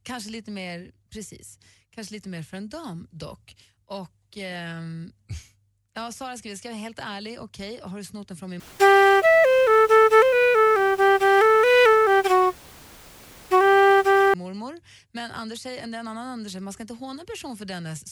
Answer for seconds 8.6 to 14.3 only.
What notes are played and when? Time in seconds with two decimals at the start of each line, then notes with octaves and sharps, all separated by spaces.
8.80 G4
9.23 E5
9.45 C5
9.67 A4
9.89 A4
10.11 A4
10.22 C5
10.32 B4
10.55 A4
10.76 G4
10.98 G4
11.20 G4
11.41 A4
11.63 B4
11.86 A4
12.07 G4
12.24 G4
12.29 F#4
13.51 F#4
13.61 G4
14.05 G4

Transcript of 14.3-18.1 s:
mormor? Men Anders säger, en annan Anders säger, man ska inte håna en person för dennes